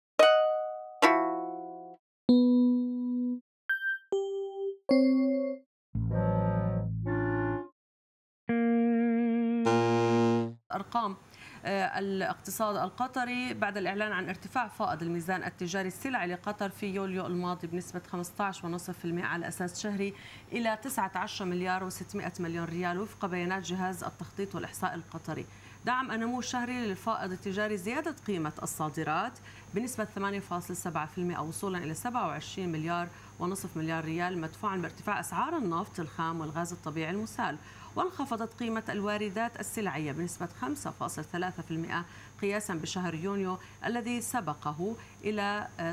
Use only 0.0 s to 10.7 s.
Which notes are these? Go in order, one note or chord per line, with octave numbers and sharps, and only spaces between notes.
D#5 F#5
F3 E4 F#4
B3
G6
G4
C4 C#5
A1
B2 F3 F#3
C#4 D4 F4
A#3
A#2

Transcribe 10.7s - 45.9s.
أرقام آه، الاقتصاد القطري. بعد الإعلان عن ارتفاع فائض الميزان التجاري السلعي لقطر في يوليو الماضي بنسبة 15.5% على أساس شهري إلى 19 مليار و600 مليون ريال وفق بيانات جهاز التخطيط والإحصاء القطري. دعم النمو الشهري للفائض التجاري زيادة قيمة الصادرات بنسبة 8.7% وصولا إلى 27 مليار ونصف مليار ريال مدفوعا بارتفاع أسعار النفط الخام والغاز الطبيعي المسال وانخفضت قيمة الواردات السلعية بنسبة 5.3% قياسا بشهر يونيو الذي سبقه إلى آه،